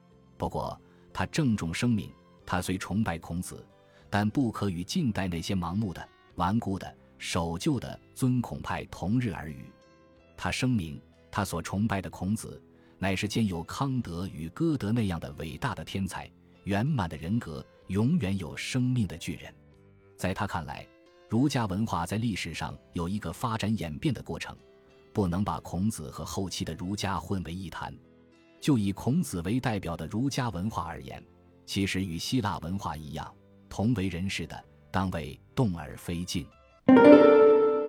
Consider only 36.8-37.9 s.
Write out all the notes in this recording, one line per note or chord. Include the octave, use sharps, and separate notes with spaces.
C4
A#4
D4
A4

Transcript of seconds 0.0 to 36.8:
不过，他郑重声明：他虽崇拜孔子，但不可与近代那些盲目的、顽固的。守旧的尊孔派同日而语。他声明，他所崇拜的孔子，乃是兼有康德与歌德那样的伟大的天才，圆满的人格，永远有生命的巨人。在他看来，儒家文化在历史上有一个发展演变的过程，不能把孔子和后期的儒家混为一谈。就以孔子为代表的儒家文化而言，其实与希腊文化一样，同为人世的，当为动而非静。